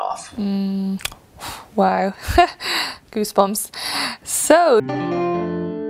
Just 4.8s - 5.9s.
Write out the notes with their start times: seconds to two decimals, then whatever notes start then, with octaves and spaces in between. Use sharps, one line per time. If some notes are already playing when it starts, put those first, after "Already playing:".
Already playing: C3
4.89 D4 G4
5.00 F3
5.12 C4 F4
5.34 F2 A3 D4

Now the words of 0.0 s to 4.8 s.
off. Mm, wow. Goosebumps. So,